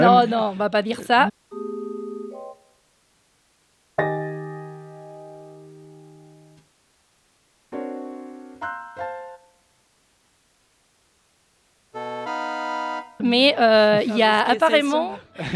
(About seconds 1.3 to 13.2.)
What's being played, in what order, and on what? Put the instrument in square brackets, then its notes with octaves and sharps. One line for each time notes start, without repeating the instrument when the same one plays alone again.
[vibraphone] A3 B3 G4 G#4 D#6
B4 C#5 D#5 G5 C6
[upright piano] D#3 G4 D#5 G#5 A6 A#6
[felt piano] C4 D4 F#4 A#4 C5 C#5
F5 A#5 C6 E6 F#6 G6
C5 F5 A5
[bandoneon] B2 A4
B3 D#4 F5 B5